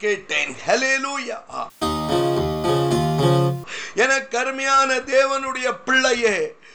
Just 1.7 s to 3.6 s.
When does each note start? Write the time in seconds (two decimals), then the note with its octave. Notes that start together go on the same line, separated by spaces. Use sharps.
1.82 D#2 D#4
2.09 C#3 F3
2.37 D#2
2.64 C#3 F3
2.91 D#2 F4
3.19 C#3 F3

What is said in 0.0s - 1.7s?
கேட்டேன். ஹலேலூயா